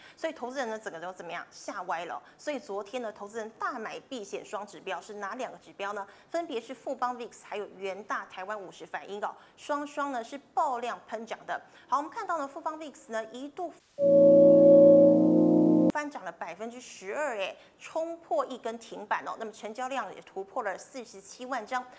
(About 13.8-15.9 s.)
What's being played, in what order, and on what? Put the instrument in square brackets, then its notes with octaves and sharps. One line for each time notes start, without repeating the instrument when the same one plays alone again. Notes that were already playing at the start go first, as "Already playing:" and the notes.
[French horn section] A#2 F3 C4 D#4 C#5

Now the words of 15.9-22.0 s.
翻涨了百分之十二，哎，冲破一根停板哦。那么成交量也突破了四十七万张。